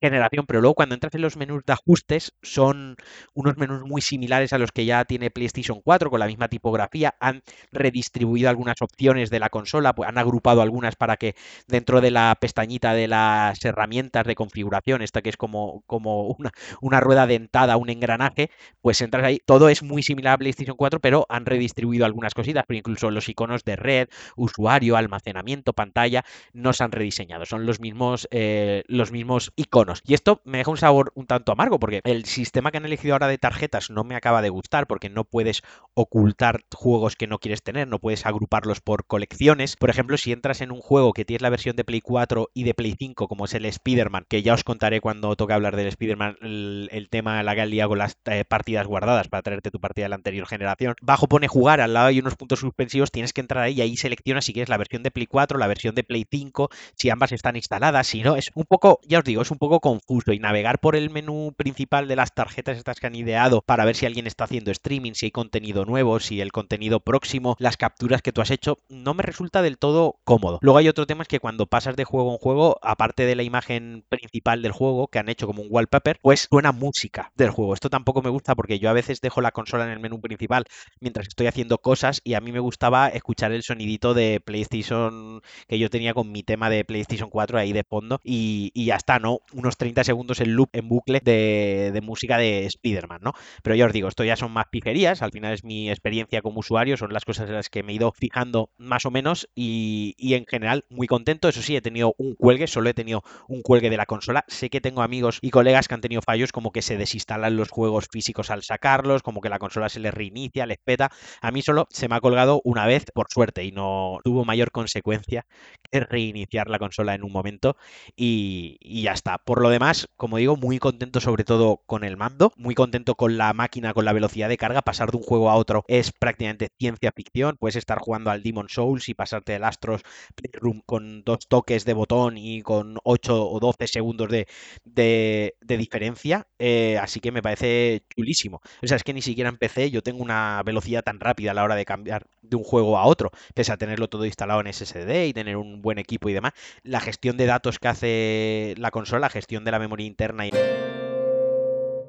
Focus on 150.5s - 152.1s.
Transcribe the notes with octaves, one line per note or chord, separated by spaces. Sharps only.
D2 C3 A#3 C5 D5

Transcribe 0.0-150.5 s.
generación, pero luego cuando entras en los menús de ajustes son unos menús muy similares a los que ya tiene PlayStation 4 con la misma tipografía, han redistribuido algunas opciones de la consola, pues han agrupado algunas para que dentro de la pestañita de las herramientas de configuración, esta que es como, como una, una rueda dentada, un engranaje, pues entras ahí, todo es muy similar a PlayStation 4, pero han redistribuido algunas cositas, pero incluso los iconos de red, usuario, almacenamiento, pantalla, no se han rediseñado, son los mismos, eh, los mismos iconos. Y esto me deja un sabor un tanto amargo, porque el sistema que han elegido ahora de tarjetas no me acaba de gustar, porque no puedes ocultar juegos que no quieres tener, no puedes agruparlos por colecciones. Por ejemplo, si entras en un juego que tienes la versión de Play 4 y de Play 5, como es el Spider-Man, que ya os contaré cuando toque hablar del Spider-Man, el, tema, la que hago las eh, partidas guardadas para traerte tu partida de la anterior generación. Bajo pone jugar, al lado hay unos puntos suspensivos, tienes que entrar ahí y ahí seleccionas si quieres la versión de Play 4, la versión de Play 5, si ambas están instaladas, si no, es un poco, ya os digo, es un poco confuso y navegar por el menú principal de las tarjetas estas que han ideado para ver si alguien está haciendo streaming, si hay contenido nuevo, si el contenido próximo, las capturas que tú has hecho, no me resulta del todo cómodo. Luego hay otro tema que cuando pasas de juego en juego, aparte de la imagen principal del juego que han hecho como un wallpaper, pues suena música del juego. Esto tampoco me gusta porque yo a veces dejo la consola en el menú principal mientras estoy haciendo cosas y a mí me gustaba escuchar el sonidito de PlayStation que yo tenía con mi tema de PlayStation 4 ahí de fondo y, ya está, ¿no? Unos 30 segundos en loop, en bucle de, música de Spider-Man, ¿no? Pero ya os digo, esto ya son más pijerías, al final es mi experiencia como usuario, son las cosas en las que me he ido fijando más o menos y, y en general muy contento. Eso sí, he tenido un cuelgue, solo he tenido un cuelgue de la consola. Sé que tengo amigos y colegas que han tenido fallos como que se desinstalan los juegos físicos al sacarlos, como que la consola se les reinicia, les peta. A mí solo se me ha colgado una vez, por suerte, y no tuvo mayor consecuencia que reiniciar la consola en un momento y, ya está. Por lo demás, como digo, muy contento sobre todo con el mando, muy contento con la máquina, con la velocidad de carga. Pasar de un juego a otro es prácticamente ciencia ficción. Puedes estar jugando al Demon Souls y pasarte el Astros Playroom con dos toques de botón y con 8 o 12 segundos de, de, diferencia. Eh, así que me parece chulísimo. O sea, es que ni siquiera empecé, yo tengo una velocidad tan rápida a la hora de cambiar de un juego a otro, pese a tenerlo todo instalado en SSD y tener un buen equipo y demás. La gestión de datos que hace la consola, la gestión de la memoria interna y